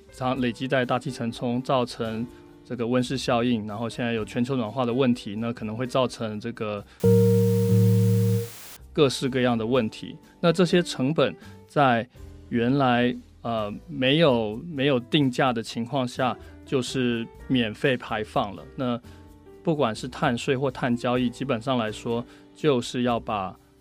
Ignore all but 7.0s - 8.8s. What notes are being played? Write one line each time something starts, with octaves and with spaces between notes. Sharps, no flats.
A2 F#3 A#4
A2 F#3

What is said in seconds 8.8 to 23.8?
各式各样的问题。那这些成本在原来呃没有没有定价的情况下，就是免费排放了。那不管是碳税或碳交易，基本上来说就是要把